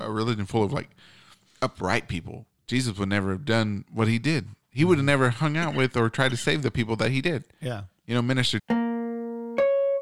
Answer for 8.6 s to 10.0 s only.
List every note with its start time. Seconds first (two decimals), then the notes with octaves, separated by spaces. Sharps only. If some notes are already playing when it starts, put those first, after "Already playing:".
8.70 A#3
9.58 C#5